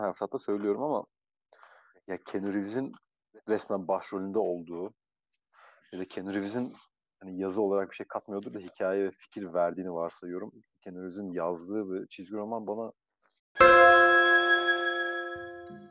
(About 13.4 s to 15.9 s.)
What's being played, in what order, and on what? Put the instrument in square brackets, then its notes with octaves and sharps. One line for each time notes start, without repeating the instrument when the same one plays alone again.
[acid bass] F4 [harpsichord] C5 [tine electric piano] E6 [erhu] G#6